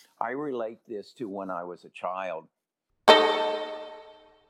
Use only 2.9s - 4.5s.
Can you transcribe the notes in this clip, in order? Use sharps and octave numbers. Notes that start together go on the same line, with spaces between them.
D#4 A4 D#5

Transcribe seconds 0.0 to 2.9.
I relate this to when I was a child.